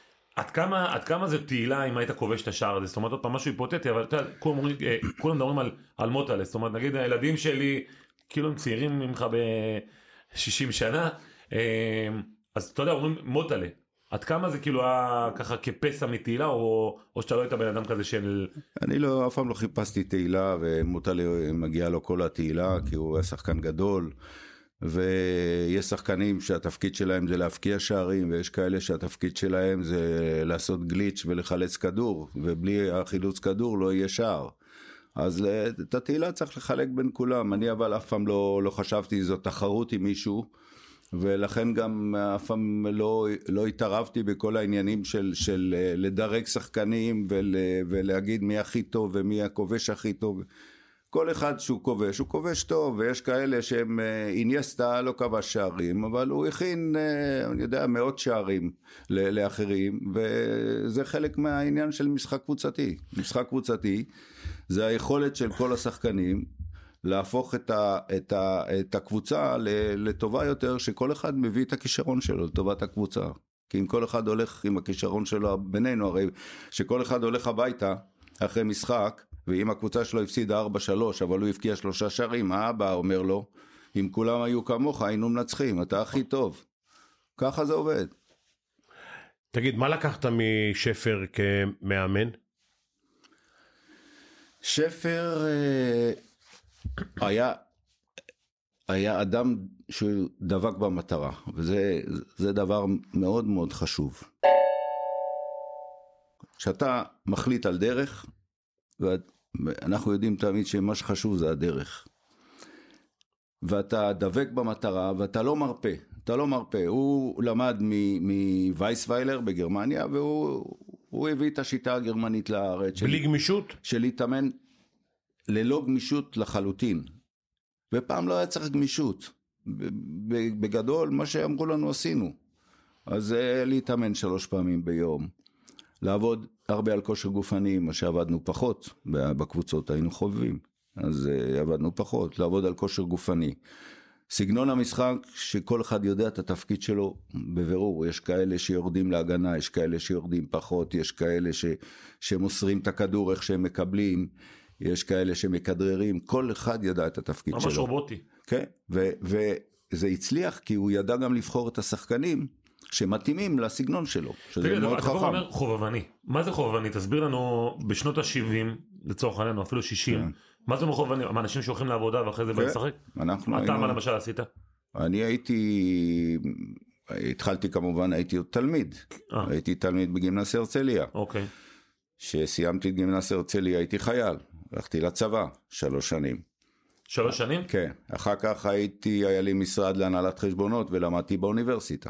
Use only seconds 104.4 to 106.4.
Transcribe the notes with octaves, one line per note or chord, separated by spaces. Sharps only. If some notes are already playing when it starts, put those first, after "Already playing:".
C#5 D5 F#5 A5